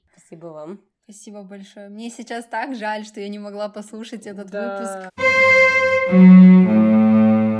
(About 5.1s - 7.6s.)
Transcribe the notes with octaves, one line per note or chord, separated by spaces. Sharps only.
C5
F#3
A2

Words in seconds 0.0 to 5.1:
Спасибо вам. Спасибо большое. Мне сейчас так жаль, что я не могла послушать этот да. выпуск